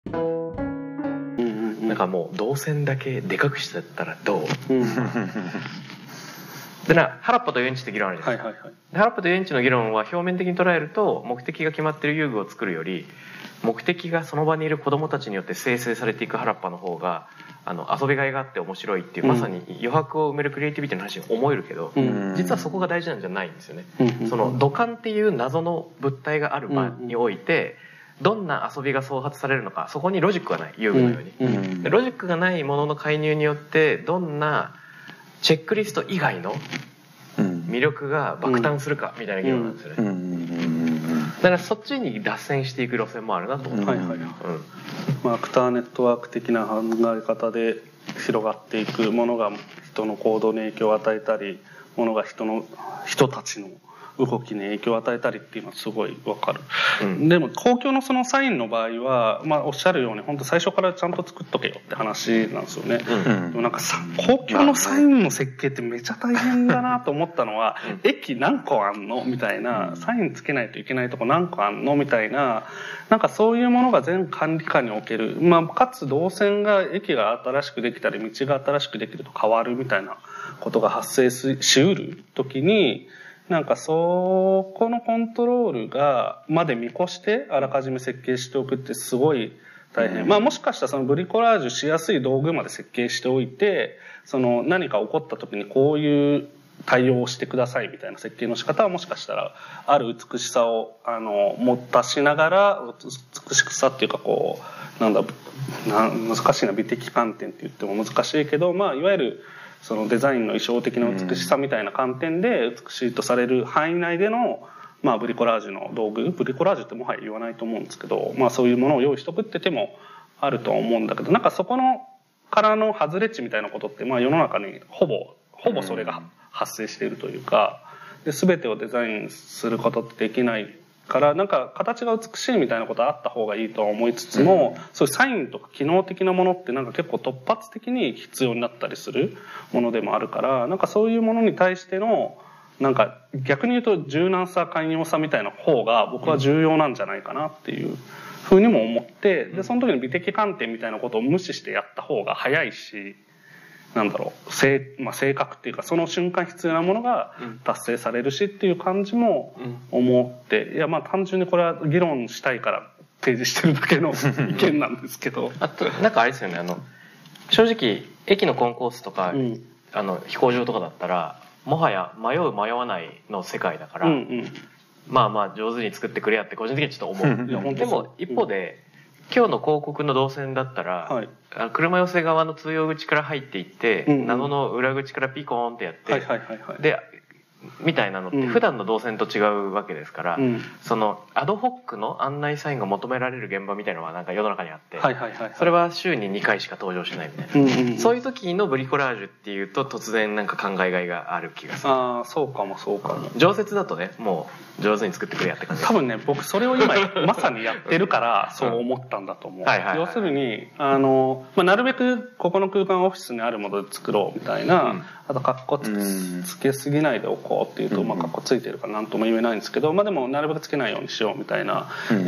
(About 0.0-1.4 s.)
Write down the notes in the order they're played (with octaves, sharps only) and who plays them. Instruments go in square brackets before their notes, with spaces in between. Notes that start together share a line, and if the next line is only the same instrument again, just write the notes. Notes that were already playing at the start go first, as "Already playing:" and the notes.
[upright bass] D#3
[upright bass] E3 [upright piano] B3
[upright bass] D3
[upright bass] D#3 [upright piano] C#4
[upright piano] D4
[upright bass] D3 [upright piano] C#4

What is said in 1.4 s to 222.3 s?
なんかもう動線だけでかくしてったらどう？うんでな原っぱと遊園地って議論あるじゃなですか、はいいはいはい。で原っぱと遊園地の議論は表面的に捉えると目的が決まってる遊具を作るより目的がその場にいる子供たちによって生成されていく原っぱの方があの遊びがいがあって面白いっていう、うん。まさに余白を埋めるクリエイティビティの話に思えるけど、うん。実はそこが大事なんじゃないんですよね。うんその土管っていう謎の物体がある場において、どんな遊びが創発されるのかそこにロジックがない遊具のように、ロジックがないものの介入によってどんなチェックリスト以外のうん。魅力が爆誕するかみたいな議論なんですよね、だからそっちに脱線していく路線もあるなと。思う、うん。はいはいはい。うんまあアクターネットワーク的な考え方で広がっていくものが人の行動に影響を与えたりものが人の人たちの動きに影響を与えたりっていうのはすごいわかる、うん。でも公共のそのサインの場合は、まあ、おっしゃるように本当最初からちゃんと作っとけよって話なんですよね、うん。でもなんかさ公共のサインの設計ってめちゃ大変だなと思ったのは、うん。駅何個あんのみたいな、サインつけないといけないとこ何個あんのみたいな、なんかそういうものが全管理下における、まあ、かつ動線が、駅が新しくできたり、道が新しくできると変わるみたいなことが発生ししうるときに、なんかそこのコントロールが、まで見越してあらかじめ設計しておくってすごい大変。まあもしかしたらそのブリコラージュしやすい道具まで設計しておいて、その何か起こった時にこういう対応をしてくださいみたいな設計の仕方はもしかしたらある美しさをあの持たしながら美しさっていうかこうなんだな難しいな美的観点って言っても難しいけどまあいわゆるそのデザインの衣装的な美しさみたいな観点で美しいとされる範囲内でのまあブリコラージュの道具。ブリコラージュってもはや言わないと思うんですけどまあそういうものを用意しとくって手もあるとは思うんだけどなんかそこのからの外れ値みたいなことってまあ世の中にほぼほぼそれが発生しているというかで全てをデザインすることってできないからなんか形が美しいみたいなことはあった方がいいとは思いつつも、そういうサインとか機能的なものってなんか結構突発的に必要になったりするものでもあるからなんかそういうものに対してのなんか逆に言うと柔軟さ寛容さみたいな方が僕は重要なんじゃないかなっていうふうにも思ってでその時に美的観点みたいなことを無視してやった方が早いしなんだろう正,、まあ、正確っていうかその瞬間必要なものがうん。達成されるしっていう感じもうん。思っていやまあ単純にこれは議論したいから提示してるだけの意見なんですけど。あとなんかあれですよねあの正直駅のコンコースとか、うん。あの飛行場とかだったらもはや迷う迷わないの世界だから、うんうん。まあまあ上手に作ってくれやって個人的にちょっと思う。でも一方で、今日の広告の動線だったら、はいあ車寄せ側の通用口から入っていって、うんうん謎の裏口からピコーンってやって、はいはいはいはい。でみたいなのってうん普段の動線と違うわけですから、うんそのアドホックの案内サインが求められる現場みたいなのはなんか世の中にあって、はいはいはいはい。それは週に2回しか登場しないみたいな、うんうん、そういいう時のブリコラージュっていうと突然なんか考えがいがある気がするああそうかもそうかも。常設だとねもう上手に作ってくれやって感じ多分ね僕それを今まさにやってるから そう思ったんだと思う。はいはいはい。要するにあの、まあ、なるべくここの空間をオフィスにあるもので作ろうみたいな、うん。あと格好つうんつけすぎないでおこうっていうと、うんまあ、格好ついてるから何とも言えないんですけど、まあ、でもなるべくつけないようにしようみたいなうん。